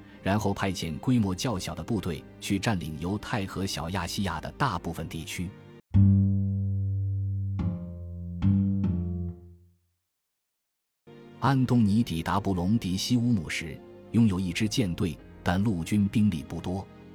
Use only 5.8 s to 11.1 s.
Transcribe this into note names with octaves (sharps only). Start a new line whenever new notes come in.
G2
F2
G2
F2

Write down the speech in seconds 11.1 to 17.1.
安东尼抵达布隆迪西乌姆时，拥有一支舰队，但陆军兵力不多。